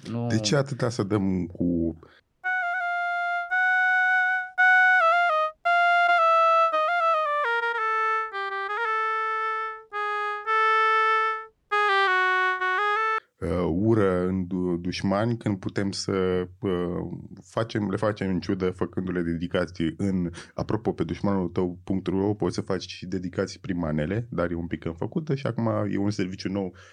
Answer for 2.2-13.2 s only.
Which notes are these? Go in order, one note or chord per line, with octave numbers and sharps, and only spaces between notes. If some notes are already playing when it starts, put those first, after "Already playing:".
F#5
F5
F#5
F5
F#5
F#5
E5
F5
D#5
F5
F5
E5
D#5
F5
E5
D#5
D5
A#4
A#4
A#4
A4
G4
G4
G#4
A#4
A4
G#4
A4
G#4
G4
F#4
F#4
G#4
A4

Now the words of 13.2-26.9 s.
uh, ură în du- dușmani când putem să uh, facem, le facem în ciudă făcându-le dedicații în, apropo, pe dușmanul tău.ro poți să faci și dedicații prin manele, dar e un pic înfăcută și acum e un serviciu nou